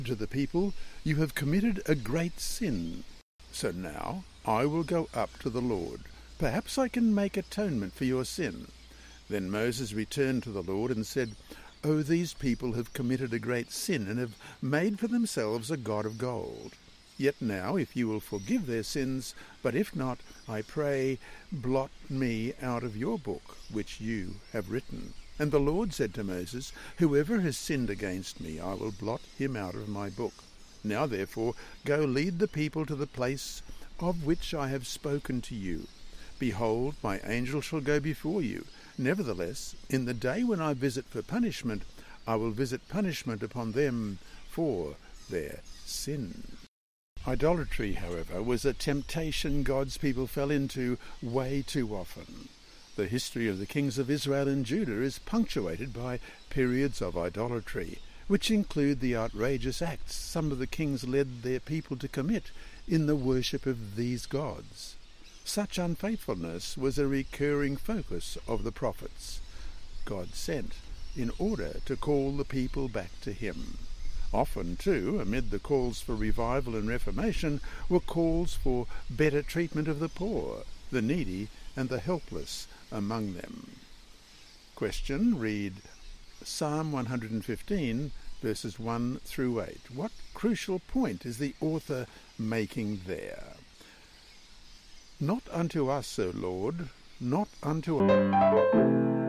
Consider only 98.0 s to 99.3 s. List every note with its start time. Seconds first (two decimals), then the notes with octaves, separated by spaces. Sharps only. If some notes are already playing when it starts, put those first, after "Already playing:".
Already playing: G2 G3
98.09 C5
98.33 G5
98.41 E5
98.52 A4
98.57 C5
98.72 C3 E3 A3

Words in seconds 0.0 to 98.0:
to the people, You have committed a great sin. So now I will go up to the Lord Perhaps I can make atonement for your sin. Then Moses returned to the Lord and said, Oh, these people have committed a great sin and have made for themselves a god of gold. Yet now, if you will forgive their sins, but if not, I pray, blot me out of your book, which you have written. And the Lord said to Moses, Whoever has sinned against me, I will blot him out of my book. Now therefore, go lead the people to the place of which I have spoken to you. Behold, my angel shall go before you. Nevertheless, in the day when I visit for punishment, I will visit punishment upon them for their sin. Idolatry, however, was a temptation God's people fell into way too often. The history of the kings of Israel and Judah is punctuated by periods of idolatry, which include the outrageous acts some of the kings led their people to commit in the worship of these gods. Such unfaithfulness was a recurring focus of the prophets God sent in order to call the people back to Him. Often, too, amid the calls for revival and reformation, were calls for better treatment of the poor, the needy, and the helpless among them. Question Read Psalm 115, verses 1 through 8. What crucial point is the author making there? Not unto us, O Lord, not unto